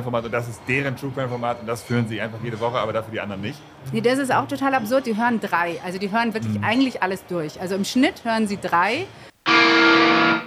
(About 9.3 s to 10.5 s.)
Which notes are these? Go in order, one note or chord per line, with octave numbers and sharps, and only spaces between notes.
E3 A#3